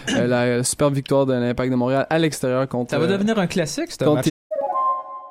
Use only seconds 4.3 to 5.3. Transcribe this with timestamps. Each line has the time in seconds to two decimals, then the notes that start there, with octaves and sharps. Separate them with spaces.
4.51 D#5
4.57 C#5
4.62 G#5
4.68 F#5
4.74 C6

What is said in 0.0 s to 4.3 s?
euh, la superbe victoire de l'Impact de Montréal à l'extérieur contre. Ça va euh, devenir un classique, ce match-là.